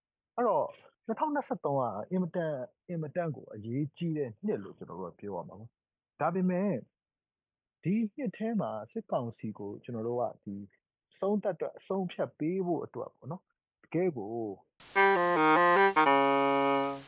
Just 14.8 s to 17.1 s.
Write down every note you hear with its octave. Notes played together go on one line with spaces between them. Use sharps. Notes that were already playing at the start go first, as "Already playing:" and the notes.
G3
F3
D#3
F3
G3
D#3
C#3